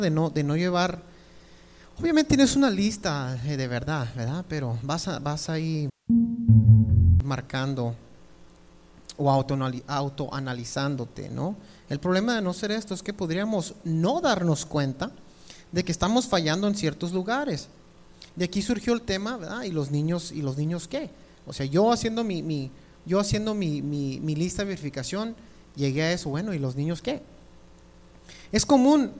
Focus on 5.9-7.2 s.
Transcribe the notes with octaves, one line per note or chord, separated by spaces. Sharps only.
A#3
A2
A2
F1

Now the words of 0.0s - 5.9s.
de no, de no llevar, obviamente tienes una lista eh, de verdad, ¿verdad? Pero vas, a, vas ahí